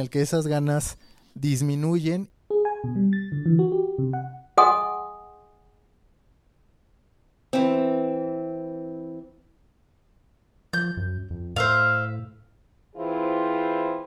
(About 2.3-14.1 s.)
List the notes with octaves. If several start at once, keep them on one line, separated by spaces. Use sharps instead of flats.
G#4
G#5
B2
G3
A6
D3
E3
F#4
G4
C3
F#5
G#4 D#5 F#5 G#5 C6 D#6
E3 C4
F3 G6
F#2
F2
A2 C5 E5 F5
E3 C4 E4 F4 G#4 C5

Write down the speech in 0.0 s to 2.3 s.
el que esas ganas disminuyen